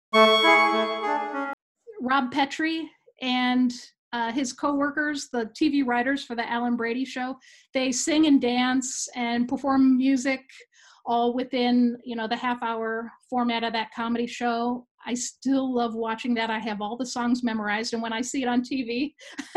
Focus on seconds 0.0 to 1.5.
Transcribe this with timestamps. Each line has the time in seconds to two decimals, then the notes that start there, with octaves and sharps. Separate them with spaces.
0.14 A3 C#6
0.44 E4 G#4
0.73 A3
1.02 D4 G#4
1.33 C#4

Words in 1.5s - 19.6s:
Rob Petrie and uh, his coworkers, the TV writers for the Alan Brady Show, they sing and dance and perform music all within you know the half hour format of that comedy show. I still love watching that. I have all the songs memorized and when i see it on tv